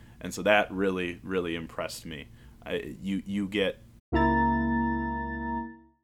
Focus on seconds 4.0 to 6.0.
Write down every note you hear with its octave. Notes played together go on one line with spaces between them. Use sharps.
C#2 A#3 E4 A#5 A6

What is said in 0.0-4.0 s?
and so that really, really impressed me. I, you you get